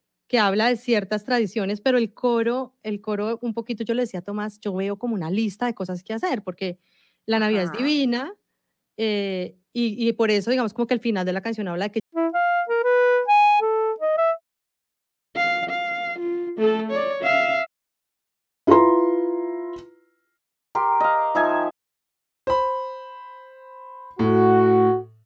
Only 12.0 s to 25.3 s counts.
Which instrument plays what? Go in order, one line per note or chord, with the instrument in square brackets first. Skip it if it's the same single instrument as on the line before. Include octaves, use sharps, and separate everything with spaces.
[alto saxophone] E4
F5
A#4
B4
G#5
A4
D#5
E5
[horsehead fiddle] F5
F5
F4
A3 A4
C#5 D5
E5 F5
[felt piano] E4 F4 B4 A#5 C6
[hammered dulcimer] G4 A#4 C6
D#5 F5
F3 D#4 E5 G#5
[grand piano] C5 B5
[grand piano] A2 [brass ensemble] F#4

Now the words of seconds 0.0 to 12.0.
que habla de ciertas tradiciones, pero el coro, el coro un poquito, yo le decía a Tomás, yo veo como una lista de cosas que hacer, porque la Navidad es divina eh, y, por eso, digamos, como que el final de la canción habla de que